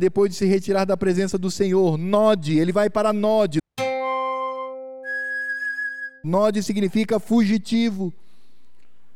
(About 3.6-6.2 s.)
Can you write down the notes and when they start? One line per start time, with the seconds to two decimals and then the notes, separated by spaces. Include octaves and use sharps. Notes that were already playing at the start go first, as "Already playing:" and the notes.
3.78 C4
4.00 C6
5.04 G#6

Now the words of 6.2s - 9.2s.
Nod significa fugitivo.